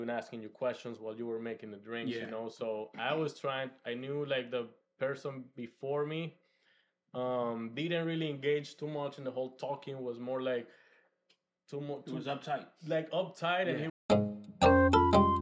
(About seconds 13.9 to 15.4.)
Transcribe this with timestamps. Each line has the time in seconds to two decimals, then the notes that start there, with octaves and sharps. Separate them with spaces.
14.10 G#2 G#3
14.62 F2 C#4 A#4 C5 D5 G5
14.93 F4 A4 B5
15.13 G3 G#3 C6